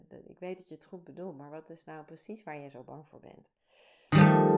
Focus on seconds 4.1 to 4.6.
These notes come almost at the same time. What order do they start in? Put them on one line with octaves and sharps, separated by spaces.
D#3 G3 F3 A3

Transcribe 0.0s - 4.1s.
ik weet dat je het goed bedoelt, maar wat is nou precies waar je zo bang voor bent?